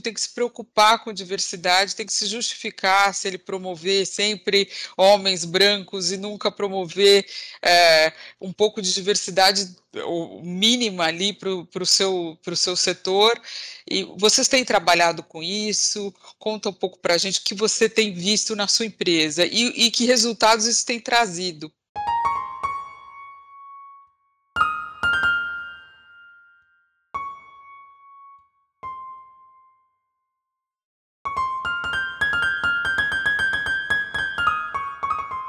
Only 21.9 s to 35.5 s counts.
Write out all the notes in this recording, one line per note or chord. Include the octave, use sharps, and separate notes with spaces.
G#5
A#5
C#6
C6
C#6
F6
D#6
F6
G6
F6
C#6
C6
C#6
C6
F6
F6
G6
G#6
F6
G6
F6
G6
G#6
G6
G#6
G6
G#6
G6
G#6
G#6
G6
F6
D#6
C#6
C#6
D#6
C#6
C6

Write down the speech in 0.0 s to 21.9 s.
tem que se preocupar com diversidade, tem que se justificar se ele promover sempre homens brancos e nunca promover uh, um pouco de diversidade mínima ali para o seu, seu setor, e vocês têm trabalhado com isso, conta um pouco para a gente o que você tem visto na sua empresa e, e que resultados isso tem trazido,